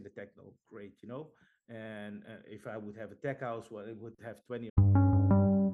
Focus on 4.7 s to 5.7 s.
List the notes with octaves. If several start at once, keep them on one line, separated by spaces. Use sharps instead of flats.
G2
C#4
G2
G3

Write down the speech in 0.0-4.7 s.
the techno, great, you know. And uh, if I would have a tech house, well, it would have 20